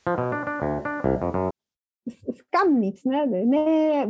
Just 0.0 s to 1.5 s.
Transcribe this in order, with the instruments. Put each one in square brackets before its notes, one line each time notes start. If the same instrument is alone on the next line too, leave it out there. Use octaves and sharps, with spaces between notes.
[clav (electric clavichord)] F3
B2
D4
D4
D2
D4
C2
F2
F#2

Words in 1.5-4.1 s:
es, es kam nichts. Ne? Nee,